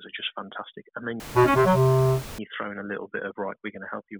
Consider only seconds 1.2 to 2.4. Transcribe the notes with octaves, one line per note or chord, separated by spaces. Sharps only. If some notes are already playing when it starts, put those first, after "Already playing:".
B2
C#4
C3
F#3
C3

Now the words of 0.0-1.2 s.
are just fantastic. And then